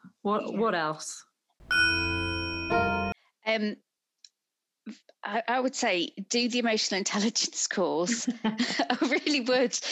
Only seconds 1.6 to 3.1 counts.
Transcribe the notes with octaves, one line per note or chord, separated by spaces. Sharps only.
F2 E4 F6 F#6 D#7
F2 G3 F4 A#4